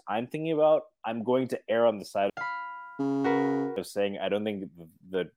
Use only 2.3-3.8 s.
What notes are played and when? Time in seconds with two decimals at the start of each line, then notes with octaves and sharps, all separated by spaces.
2.37 F5 B5
2.99 C#3
3.24 F#4 A#4 B4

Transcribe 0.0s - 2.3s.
I'm thinking about. I'm going to err on the side